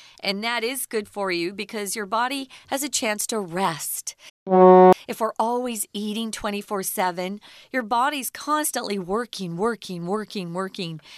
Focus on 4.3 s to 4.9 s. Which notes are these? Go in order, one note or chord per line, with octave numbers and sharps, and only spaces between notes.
F#3